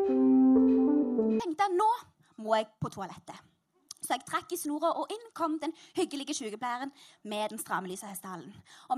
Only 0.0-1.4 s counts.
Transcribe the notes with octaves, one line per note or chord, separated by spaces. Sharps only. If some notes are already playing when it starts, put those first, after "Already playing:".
Already playing: G4
C4
A4
C4
D4
B3
A3 A4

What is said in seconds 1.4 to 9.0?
tenkte nå må jeg på toalettet. Så jeg trakk i snora, og inn kom den hyggelige sykepleieren med den stramme lyse hestehalen. Og